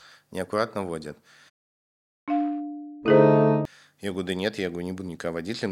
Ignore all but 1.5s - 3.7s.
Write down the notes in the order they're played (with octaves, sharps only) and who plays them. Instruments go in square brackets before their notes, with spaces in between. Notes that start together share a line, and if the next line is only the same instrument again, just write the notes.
[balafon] D4 F5
[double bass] D3 D#4 [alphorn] A3 [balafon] E4 G#4 C5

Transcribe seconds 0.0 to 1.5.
неаккуратно водит.